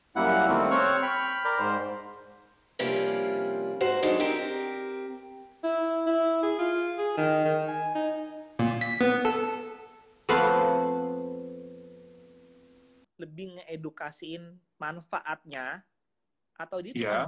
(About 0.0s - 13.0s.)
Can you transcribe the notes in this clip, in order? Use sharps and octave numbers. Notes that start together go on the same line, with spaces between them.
F#2 G3 A#3 E4 F#5
D#3 G3 A3 A#3 C4
C4 C5 C#5 C#6 F6 F#6
G5 B5 F6
A#4 D5 B5 F6 G6
G#2 C5
C3 F3 G3 A#3 C#4 D4
G#2 F#4 C5
F#3 G#3 D4 D#4 A4
C4 G4 A#4
E4
E4
G#4
F4
G#4
D#3
D#3
G#5
D#4
A#2
B6
B3
A4
F2 A3 B3 C5 F5 B5